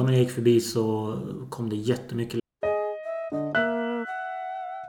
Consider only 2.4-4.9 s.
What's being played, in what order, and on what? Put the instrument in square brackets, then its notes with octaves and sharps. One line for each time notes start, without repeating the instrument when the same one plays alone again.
[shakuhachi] G#4 [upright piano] D#5
[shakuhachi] E5
[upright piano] D3 [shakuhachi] D#5
[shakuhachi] A#3 [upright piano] E5 F#6
[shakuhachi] F#5